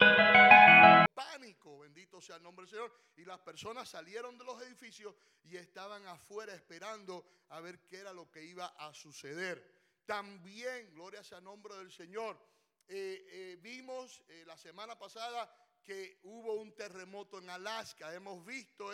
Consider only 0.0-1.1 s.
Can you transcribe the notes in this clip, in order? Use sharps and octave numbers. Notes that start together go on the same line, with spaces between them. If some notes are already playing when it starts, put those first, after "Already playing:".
G#3 B4
G#3 E5
G#3 F#5
B3 G#5
E3 F#5
G#3 E5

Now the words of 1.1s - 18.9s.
pánico, bendito sea el nombre del Señor, y las personas salieron de los edificios y estaban afuera esperando a ver qué era lo que iba a suceder. También, gloria sea el nombre del Señor, eh, eh, vimos eh, la semana pasada que hubo un terremoto en Alaska, hemos visto